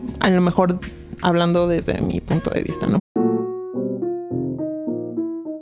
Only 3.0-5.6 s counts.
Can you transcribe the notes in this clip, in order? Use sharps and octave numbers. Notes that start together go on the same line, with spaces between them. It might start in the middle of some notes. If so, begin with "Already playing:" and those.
A#2 F#3 A3 F#4
B2 G3 C4
F4
F2 C3 D#3
D#4
A#2 F3 A#3 D#4
E4
D#4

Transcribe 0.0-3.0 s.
A lo mejor hablando desde mi punto de vista, ¿no?